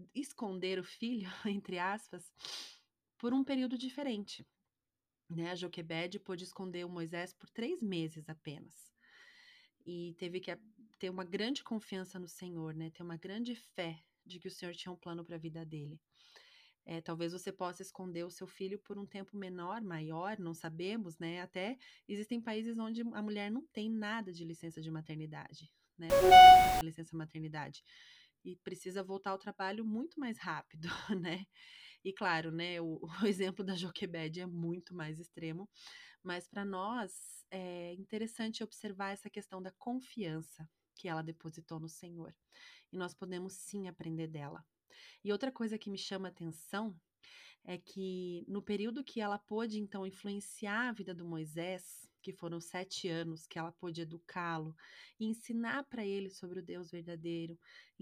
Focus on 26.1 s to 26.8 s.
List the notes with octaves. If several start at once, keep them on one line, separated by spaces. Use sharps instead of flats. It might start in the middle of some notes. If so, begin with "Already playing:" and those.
C#5
F#4
F#5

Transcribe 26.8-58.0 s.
Licença maternidade. E precisa voltar ao trabalho muito mais rápido, né? E claro, né? O, o exemplo da Joquebed é muito mais extremo, mas para nós é interessante observar essa questão da confiança que ela depositou no Senhor. E nós podemos sim aprender dela. E outra coisa que me chama atenção é que no período que ela pôde então influenciar a vida do Moisés, que foram sete anos que ela pôde educá-lo e ensinar para ele sobre o Deus verdadeiro,